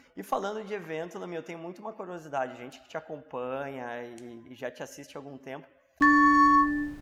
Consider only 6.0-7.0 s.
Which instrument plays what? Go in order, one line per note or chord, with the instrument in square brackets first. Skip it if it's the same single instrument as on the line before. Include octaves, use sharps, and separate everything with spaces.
[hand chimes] D4 A6 [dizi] C#6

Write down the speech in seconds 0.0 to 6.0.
E falando de evento, Lamin, eu tenho muito uma curiosidade. Gente que te acompanha e, e já te assiste há algum tempo